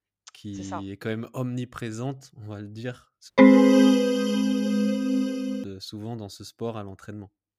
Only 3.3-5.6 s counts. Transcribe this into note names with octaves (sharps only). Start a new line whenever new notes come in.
G#3 C4 B4 C5